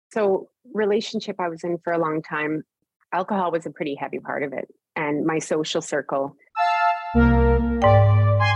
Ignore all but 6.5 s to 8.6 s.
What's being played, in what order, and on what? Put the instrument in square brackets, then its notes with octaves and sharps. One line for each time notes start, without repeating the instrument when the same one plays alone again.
[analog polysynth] F5 A5 E6
C2 A#3 A#4
[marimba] G#2 G5 [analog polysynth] D5
[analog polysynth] G#5 C6